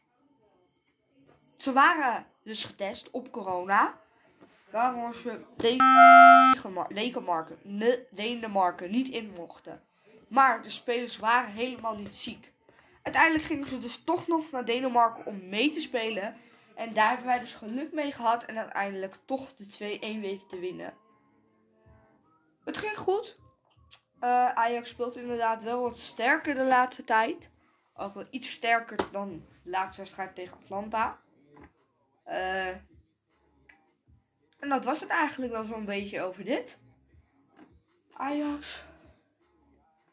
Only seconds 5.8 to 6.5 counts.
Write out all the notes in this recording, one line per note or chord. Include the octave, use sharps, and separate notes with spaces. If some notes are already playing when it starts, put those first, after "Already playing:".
Already playing: C4
F5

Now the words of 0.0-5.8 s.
ze waren dus getest op corona. Waarom ze